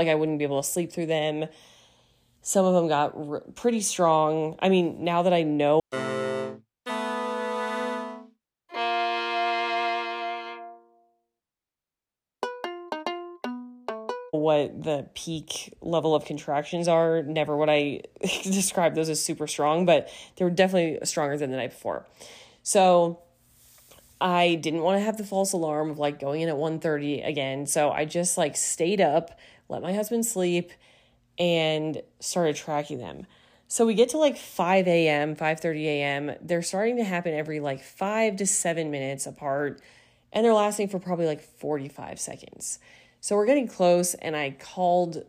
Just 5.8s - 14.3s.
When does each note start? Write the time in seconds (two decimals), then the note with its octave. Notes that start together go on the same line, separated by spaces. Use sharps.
5.93 A2 C3
6.87 A3 B3
8.75 A#3 F4
12.43 B4
12.64 F4
12.92 D#4
13.06 F4
13.44 B3
13.88 A3
14.09 B4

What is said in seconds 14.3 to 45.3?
what the peak level of contractions are, never would I describe those as super strong, but they were definitely stronger than the night before. So I didn't want to have the false alarm of like going in at 1:30 again. So I just like stayed up, let my husband sleep, and started tracking them. So we get to like 5 a.m., 5:30 a.m. They're starting to happen every like five to seven minutes apart and they're lasting for probably like 45 seconds. So we're getting close, and I called